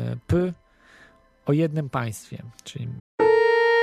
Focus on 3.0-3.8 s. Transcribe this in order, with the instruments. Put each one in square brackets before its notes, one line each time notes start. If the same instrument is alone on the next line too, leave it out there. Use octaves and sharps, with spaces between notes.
[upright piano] A4 [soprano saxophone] A#4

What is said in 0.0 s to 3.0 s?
P o jednym państwie, czyli